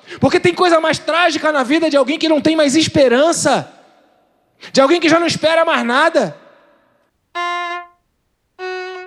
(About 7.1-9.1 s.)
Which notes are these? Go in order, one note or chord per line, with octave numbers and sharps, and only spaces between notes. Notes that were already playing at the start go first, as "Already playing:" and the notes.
F4
F#4